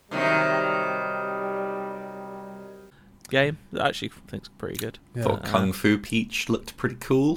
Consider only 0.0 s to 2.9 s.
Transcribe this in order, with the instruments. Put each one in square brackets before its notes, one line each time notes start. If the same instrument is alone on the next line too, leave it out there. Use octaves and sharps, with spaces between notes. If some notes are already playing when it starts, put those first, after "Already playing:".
[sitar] C3 D#3 F#3 [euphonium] G3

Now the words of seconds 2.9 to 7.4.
game. I actually think's pretty good. Yeah. Thought Kung Fu Peach looked pretty cool.